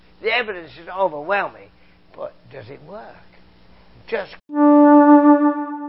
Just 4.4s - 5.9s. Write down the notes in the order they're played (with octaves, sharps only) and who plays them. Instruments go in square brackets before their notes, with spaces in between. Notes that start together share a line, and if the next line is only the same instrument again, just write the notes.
[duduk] D4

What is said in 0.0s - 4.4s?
The evidence is overwhelming, but does it work? just